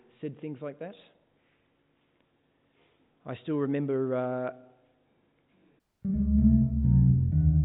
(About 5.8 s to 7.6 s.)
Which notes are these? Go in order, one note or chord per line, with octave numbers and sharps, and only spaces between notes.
G3
C#2 G#3
C3 A3
C#2
C3 F#3
F1
D#2 D3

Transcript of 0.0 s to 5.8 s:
said things like that. I still remember uh,